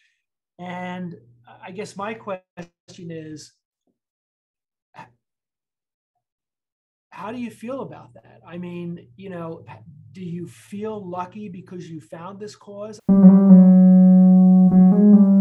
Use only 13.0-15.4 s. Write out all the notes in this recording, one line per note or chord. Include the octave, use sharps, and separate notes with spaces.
G3
F#3
G3
F#3
F#3
G#3
G3